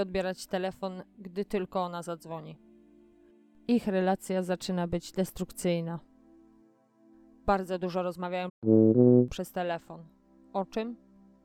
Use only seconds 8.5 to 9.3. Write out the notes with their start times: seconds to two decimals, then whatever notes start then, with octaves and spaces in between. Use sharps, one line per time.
8.65 A2
8.94 B2